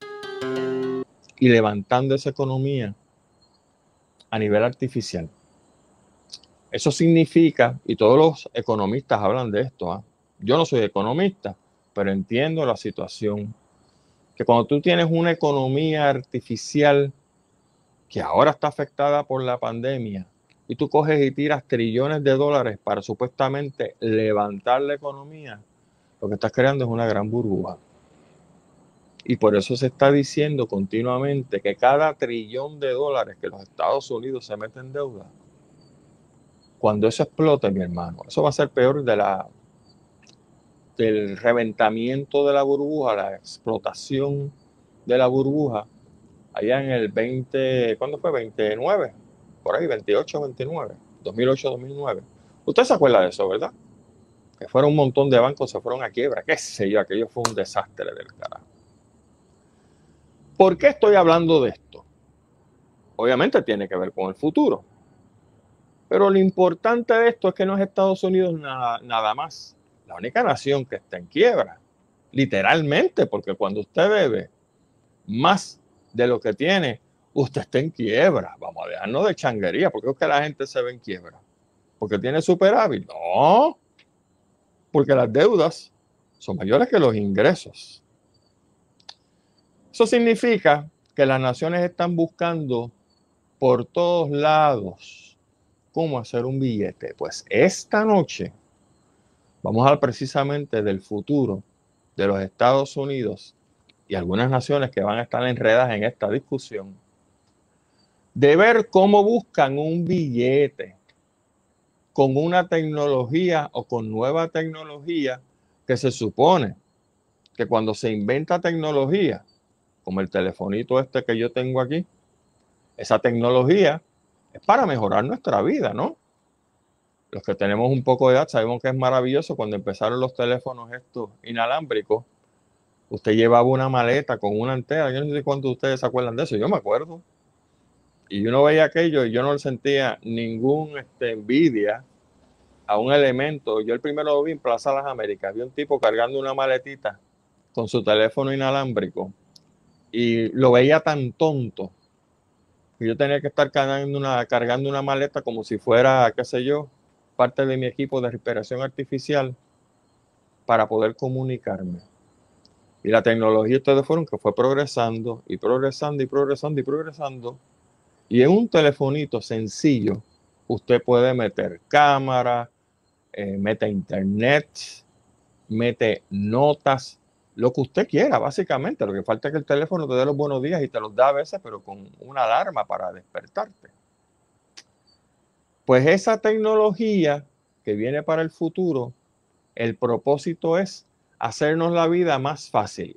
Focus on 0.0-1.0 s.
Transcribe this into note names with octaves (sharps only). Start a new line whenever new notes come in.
G#4
G4
C3
F3
F#4